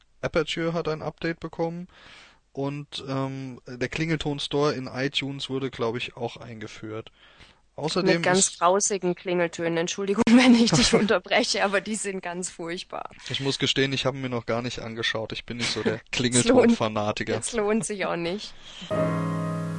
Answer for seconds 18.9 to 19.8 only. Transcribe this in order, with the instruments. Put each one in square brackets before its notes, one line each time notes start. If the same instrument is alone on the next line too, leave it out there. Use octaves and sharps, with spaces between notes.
[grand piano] G#2 E3 G#3 C#4 [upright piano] D#5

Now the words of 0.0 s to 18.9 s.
Aperture hat ein Update bekommen und ähm, der Klingelton Store in iTunes wurde, glaube ich, auch eingeführt. Außerdem Mit ganz grausigen Klingeltönen. Entschuldigung, wenn ich dich unterbreche, aber die sind ganz furchtbar. Ich muss gestehen, ich habe mir noch gar nicht angeschaut. Ich bin nicht so der Klingelton-Fanatiker. Das lohnt sich auch nicht.